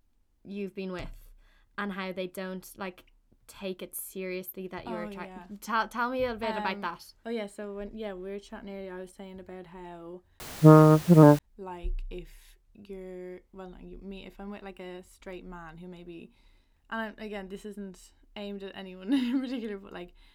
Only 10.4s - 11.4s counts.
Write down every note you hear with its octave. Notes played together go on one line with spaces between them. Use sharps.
D#3
F3
D#3
D3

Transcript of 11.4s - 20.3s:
like if you're well you me if I'm with like a straight man who maybe and I- again this isn't aimed at anyone in particular, but like